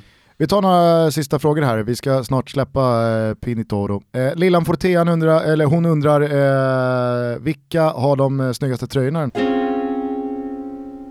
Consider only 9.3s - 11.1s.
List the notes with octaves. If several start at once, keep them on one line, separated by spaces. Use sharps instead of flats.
C4 C#4 F4 G#4 F5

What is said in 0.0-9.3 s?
Vi tar några sista frågor här, vi ska snart släppa eh, Pinitoro. Eh, Lillan Fortean undrar, eller hon undrar, eh, vilka har de eh, snyggaste tröjorna den